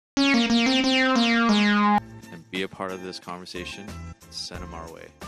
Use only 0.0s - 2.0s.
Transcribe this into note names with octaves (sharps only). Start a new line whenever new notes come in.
C#4
A#3
A#3
C4
C4
A#3
G#3